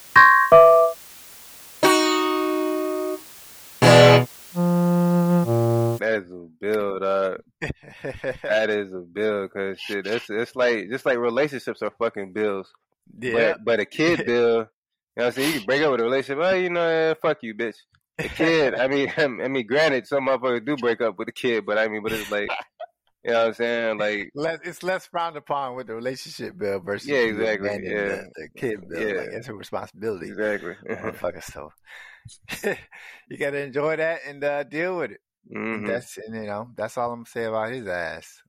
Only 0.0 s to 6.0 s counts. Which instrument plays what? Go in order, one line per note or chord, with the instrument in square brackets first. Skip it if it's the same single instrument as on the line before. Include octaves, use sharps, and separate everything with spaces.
[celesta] C6 C#6 G6 G#6 A#6
B4 E5 D6
[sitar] D#4 F#4
[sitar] E2 E3 G#3 [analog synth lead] B2
[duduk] F3
A#2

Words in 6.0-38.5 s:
That is a bill, dog. that is a bill, cause shit, it's it's like just like relationships are fucking bills. Yeah. But, but a kid bill, you know what I'm saying? You can break up with a relationship. Oh, you know, fuck you, bitch. A kid. I mean, I mean, granted, some motherfuckers do break up with a kid, but I mean, but it's like. You know what I'm saying? Like less, it's less frowned upon with the relationship bill versus yeah, exactly. Yeah, the, the, kid bill. Yeah. Like it's a responsibility. Exactly. Motherfucker, so you got to enjoy that and uh, deal with it. Mm-hmm. That's and, you know that's all I'm gonna say about his ass.